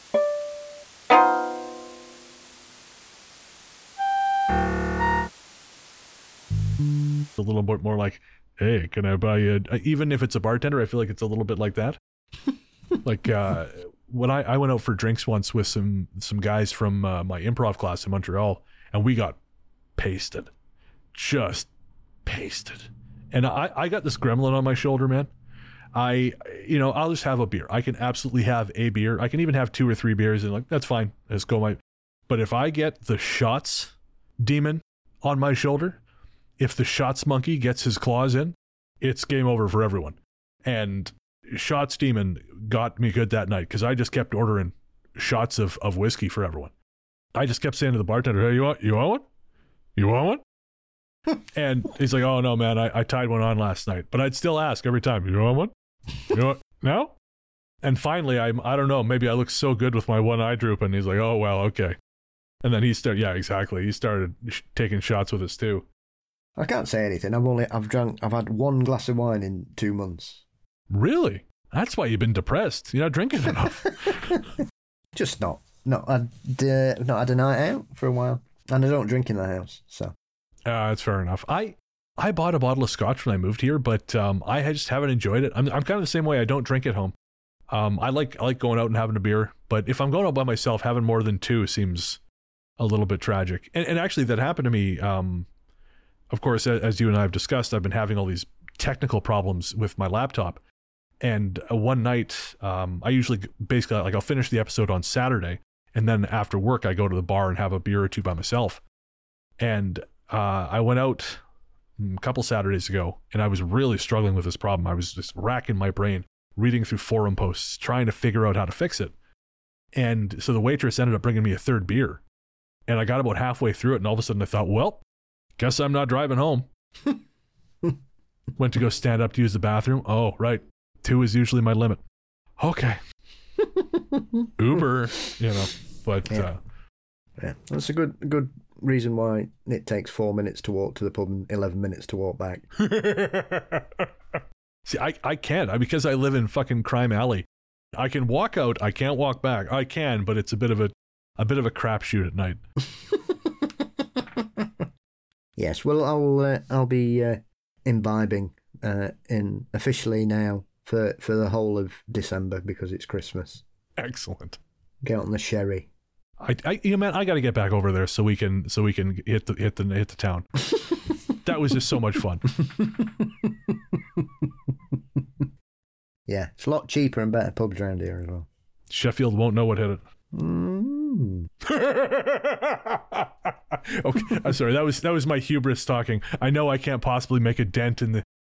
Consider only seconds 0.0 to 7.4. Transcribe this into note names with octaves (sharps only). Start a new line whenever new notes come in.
D5
B3 D#4 F4 C5
G5
D1
A#5
G#1
D3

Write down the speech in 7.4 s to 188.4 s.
a little bit more like, hey, can I buy you? a-" Even if it's a bartender, I feel like it's a little bit like that. like uh, when I, I went out for drinks once with some some guys from uh, my improv class in Montreal, and we got pasted, just pasted. And I, I got this gremlin on my shoulder, man. I, you know, I'll just have a beer. I can absolutely have a beer. I can even have two or three beers and like, that's fine. Let's go my, but if I get the shots demon on my shoulder, if the shots monkey gets his claws in, it's game over for everyone. And shots demon got me good that night because I just kept ordering shots of, of whiskey for everyone. I just kept saying to the bartender, Hey, you want, you want one? You want one? And he's like, "Oh no, man, I, I tied one on last night." But I'd still ask every time, "You want one? You want? No?" And finally, I'm I don't know, maybe I look so good with my one eye drooping. he's like, "Oh well, okay." And then he started, yeah, exactly. He started sh- taking shots with us too. I can't say anything. I've only I've drunk I've had one glass of wine in two months. Really? That's why you've been depressed. You're not drinking enough. Just not not had uh, not had a night out for a while, and I don't drink in the house. So Uh, that's fair enough. I I bought a bottle of scotch when I moved here, but um, I just haven't enjoyed it. I'm I'm kind of the same way. I don't drink at home. Um, I like I like going out and having a beer, but if I'm going out by myself, having more than two seems a little bit tragic. And, and actually, that happened to me. Um, of course, as you and I have discussed, I've been having all these technical problems with my laptop. And uh, one night, um, I usually basically like I'll finish the episode on Saturday, and then after work, I go to the bar and have a beer or two by myself. And uh, I went out mm, a couple Saturdays ago, and I was really struggling with this problem. I was just racking my brain, reading through forum posts, trying to figure out how to fix it. And so the waitress ended up bringing me a third beer, and I got about halfway through it, and all of a sudden I thought, well, guess I'm not driving home. Went to go stand up to use the bathroom. Oh, right, two is usually my limit. Okay, Uber, you know, but. Yeah. Uh, yeah, that's a good good reason why it takes four minutes to walk to the pub and eleven minutes to walk back. See, I, I can't I, because I live in fucking crime alley. I can walk out. I can't walk back. I can, but it's a bit of a a bit of a crapshoot at night. Yes, well, I'll uh, I'll be uh, imbibing uh, in officially now for for the whole of December because it's Christmas. Excellent. Get on the sherry. I, I you know, man, I got to get back over there so we can so we can hit the hit the hit the town. that was just so much fun. Yeah, it's a lot cheaper and better pubs around here as well. Sheffield won't know what hit it. Mm. okay, I'm sorry. That was that was my hubris talking. I know I can't possibly make a dent in the